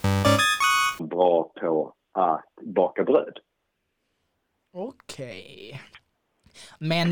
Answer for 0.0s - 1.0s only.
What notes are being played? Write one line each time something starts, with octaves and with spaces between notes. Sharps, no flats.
G2
G#2 C#4 D5
D#6 G#6 A6
C#6 D#6 F#6